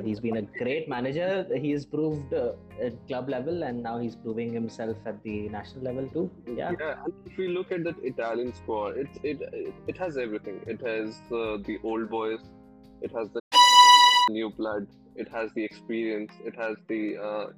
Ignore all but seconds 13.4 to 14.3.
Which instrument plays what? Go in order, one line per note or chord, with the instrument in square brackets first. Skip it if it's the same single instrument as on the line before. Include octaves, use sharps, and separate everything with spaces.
[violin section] B5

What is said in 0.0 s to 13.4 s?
he's been a great manager. He's proved uh, at club level, and now he's proving himself at the national level too. Yeah, Yeah, and if we look at that Italian squad, it it it, it has everything. It has uh, the old boys, it has the